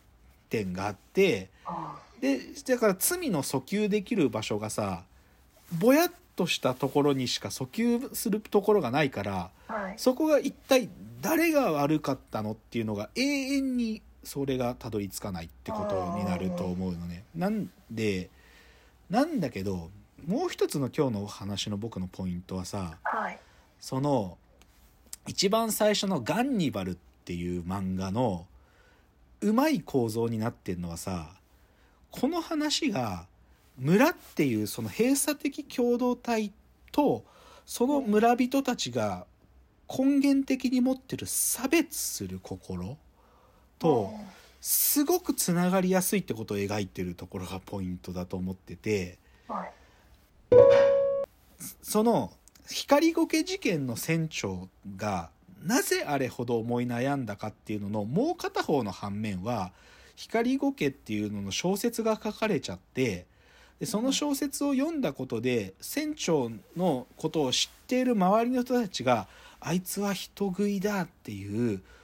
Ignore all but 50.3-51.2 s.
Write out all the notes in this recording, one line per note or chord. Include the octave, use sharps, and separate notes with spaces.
B4
C#5